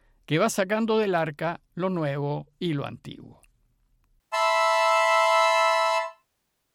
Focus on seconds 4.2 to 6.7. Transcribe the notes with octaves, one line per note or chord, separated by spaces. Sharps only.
E5 A5 B5 C6 E6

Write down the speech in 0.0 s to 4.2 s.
que va sacando del arca lo nuevo y lo antiguo.